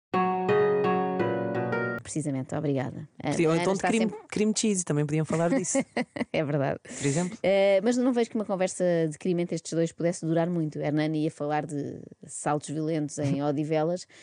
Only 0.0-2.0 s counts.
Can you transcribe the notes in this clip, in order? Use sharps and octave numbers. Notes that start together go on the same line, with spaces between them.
F#3 C#5
C#3 D#5
F#3 C#5
A#2 B4
B2
A#4